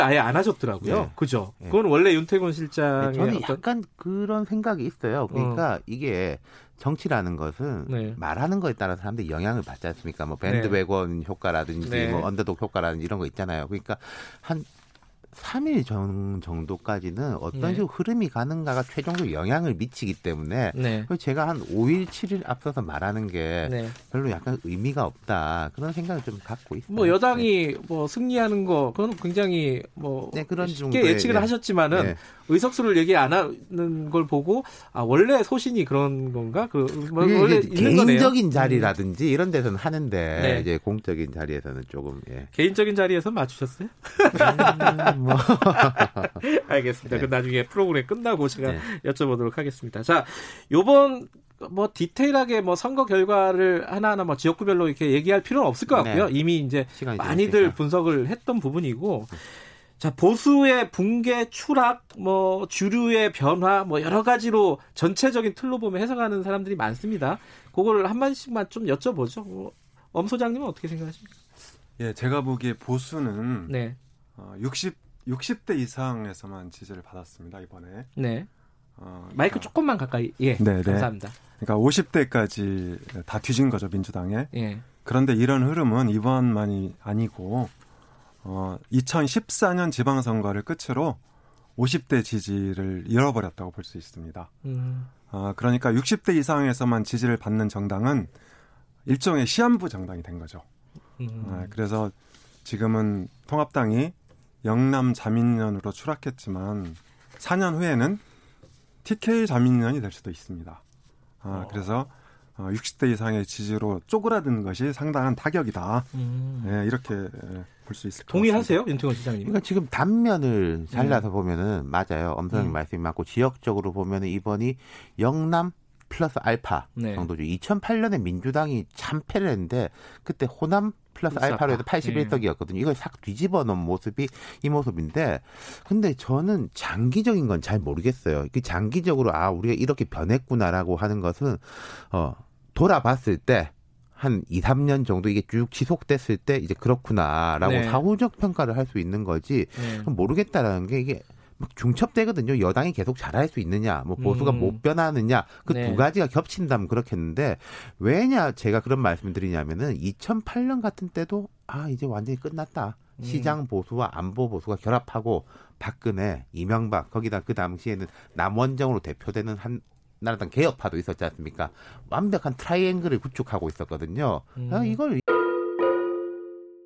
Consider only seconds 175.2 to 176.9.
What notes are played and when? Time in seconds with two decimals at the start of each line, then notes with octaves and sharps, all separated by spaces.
175.28 F4 A4 B4
175.79 F4 A4 C5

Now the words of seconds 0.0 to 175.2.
아예 안 하셨더라고요. 네. 그죠? 네. 그건 원래 윤태곤 실장의 저는 어떤... 약간 그런 생각이 있어요. 그러니까 어. 이게 정치라는 것은 네. 말하는 거에 따라 사람들이 영향을 받지 않습니까? 뭐 밴드웨건 네. 효과라든지 네. 뭐 언더독 효과라든지 이런 거 있잖아요. 그러니까 한 3일 전 정도까지는 어떤 네. 식으로 흐름이 가는가가 최종적으로 영향을 미치기 때문에 네. 제가 한 5일, 7일 앞서서 말하는 게 네. 별로 약간 의미가 없다 그런 생각을 좀 갖고 있어요. 뭐 여당이 네. 뭐 승리하는 거 그건 굉장히 뭐 네, 그런 쉽게 예측을 네. 하셨지만은 네. 의석수를 얘기 안 하는 걸 보고 아 원래 소신이 그런 건가? 그뭐 원래 개인적인 음. 자리라든지 이런 데서는 하는데 이제 공적인 자리에서는 조금 예. 개인적인 자리에서 맞추셨어요? 음, 뭐. 알겠습니다. 네. 그 나중에 프로그램 끝나고 제가 네. 여쭤보도록 하겠습니다. 자, 요번 뭐 디테일하게 뭐 선거 결과를 하나하나 뭐 지역구별로 이렇게 얘기할 필요는 없을 것 같고요. 네. 이미 이제 많이들 분석을 했던 부분이고. 자, 보수의 붕괴, 추락, 뭐, 주류의 변화, 뭐, 여러 가지로 전체적인 틀로 보면 해석하는 사람들이 많습니다. 그걸 한마디씩만 좀 여쭤보죠. 뭐, 엄 소장님은 어떻게 생각하십니까? 예, 제가 보기에 보수는 네. 어, 60 60대 이상에서만 지지를 받았습니다 이번에. 네. 어, 그러니까, 마이크 조금만 가까이. 예. 네, 감사합니다. 그러니까 50대까지 다 뒤진 거죠 민주당에. 예. 그런데 이런 흐름은 이번만이 아니고 어, 2014년 지방선거를 끝으로 50대 지지를 잃어버렸다고 볼수 있습니다. 음. 어, 그러니까 60대 이상에서만 지지를 받는 정당은 일종의 시한부 정당이 된 거죠. 음. 어, 그래서 지금은 통합당이 영남 자민련으로 추락했지만 4년 후에는 TK 자민련이 될 수도 있습니다. 아, 어. 그래서 60대 어, 이상의 지지로 쪼그라드는 것이 상당한 타격이다. 음. 네, 이렇게 볼수 있을 것 동의하세요, 윤태권 시장님? 그러니까 지금 단면을 잘라서 네. 보면은 맞아요. 엄선님 음. 말씀이 맞고 지역적으로 보면은 이번이 영남 플러스 알파 네. 정도죠. 2008년에 민주당이 참패를 했는데 그때 호남 플러스 알파로 해서 81석이었거든요. 이걸 싹 뒤집어 놓은 모습이 이 모습인데 근데 저는 장기적인 건잘 모르겠어요. 그 장기적으로 아 우리가 이렇게 변했구나라고 하는 것은 어 돌아봤을 때한 2, 3년 정도 이게 쭉 지속됐을 때 이제 그렇구나라고 네. 사후적 평가를 할수 있는 거지 네. 모르겠다라는 게 이게 막 중첩되거든요. 여당이 계속 잘할 수 있느냐, 뭐 보수가 음. 못 변하느냐 그두 네. 가지가 겹친다면 그렇겠는데 왜냐 제가 그런 말씀을 드리냐면은 2008년 같은 때도 아 이제 완전히 끝났다. 음. 시장 보수와 안보 보수가 결합하고 박근혜, 이명박 거기다 그 당시에는 남원정으로 대표되는 한 나라당 개혁파도 있었지 않습니까? 완벽한 트라이앵글을 구축하고 있었거든요. 음. 아, 이걸